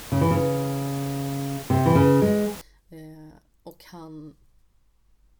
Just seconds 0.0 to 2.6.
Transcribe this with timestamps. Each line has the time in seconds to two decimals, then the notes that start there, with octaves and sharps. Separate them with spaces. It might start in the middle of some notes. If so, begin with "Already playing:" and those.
0.12 C#3
0.21 E3
0.31 C#3
1.70 C3
1.86 E3
1.95 C#3
2.22 G#3